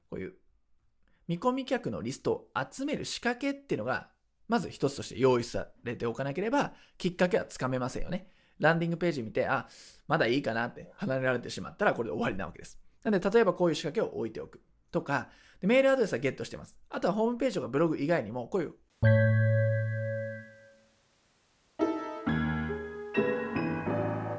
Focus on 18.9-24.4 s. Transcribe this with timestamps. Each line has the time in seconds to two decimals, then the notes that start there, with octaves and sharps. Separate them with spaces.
19.03 A2 C#5 G6 G#6 B6
21.79 D#4 E4 A4
22.27 D#2 G#6
22.68 G#4
23.14 F#1 A3 B4 G#6 A#6 E7
23.55 G1 E3 D#7
23.86 A1 F#3 B3 F#4 D5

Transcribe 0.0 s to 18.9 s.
こういう見込み客のリストを集める仕掛けっていうのがまず一つとして用意されておかなければ、きっかけはつかめませんよね。ランディングページ見て、あ、まだいいかなって離れられてしまったらこれで終わりなわけです。なので、例えばこういう仕掛けを置いておく。とか、メールアドレスはゲットしてます。あとはホームページとかブログ以外にも、こういう